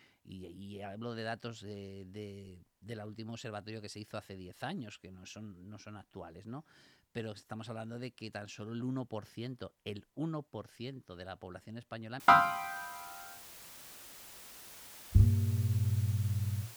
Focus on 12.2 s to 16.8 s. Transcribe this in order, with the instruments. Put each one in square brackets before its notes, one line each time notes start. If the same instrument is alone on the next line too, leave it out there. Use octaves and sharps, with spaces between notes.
[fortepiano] F5 G5 B5 C6 D#6 E6
[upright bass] G2 A#2